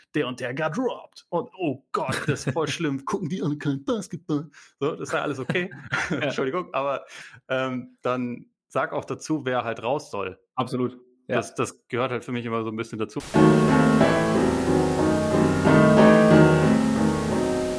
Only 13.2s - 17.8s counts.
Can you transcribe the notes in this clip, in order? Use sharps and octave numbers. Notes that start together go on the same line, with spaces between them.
D#2 D#3 F#3 A3
D#2 D#3 A3 C4
A2 E3 A3 E4 G4
E2 B2 G3 C4
E2 D#3 F#3 C4
F#2 D#3 A3 D#4
F#2 D#3 G3 C4
C2 C3 D#3 A3 D#4
E3 A3 D#4 G4
E2 D#3 F#3
A2 G3 C4
E2 D#3 A3
B2 F#3 C4 D#4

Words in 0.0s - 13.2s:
der und der got dropped und oh Gott, das ist voll schlimm, gucken die alle kein Basketball. So, das ist ja alles okay. Entschuldigung, aber ähm, dann sag auch dazu, wer halt raus soll. Absolut. Ja. Das, das gehört halt für mich immer so ein bisschen dazu.